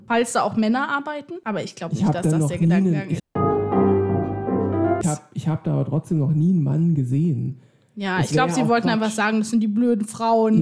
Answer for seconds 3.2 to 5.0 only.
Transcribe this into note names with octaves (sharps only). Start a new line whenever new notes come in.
G#1 G#4
G2 G3 C4 G4
G#1
G2 G3 C4
E4
F4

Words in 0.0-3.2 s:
Falls da auch Männer arbeiten, aber ich glaube nicht, dass das der Gedankengang ist.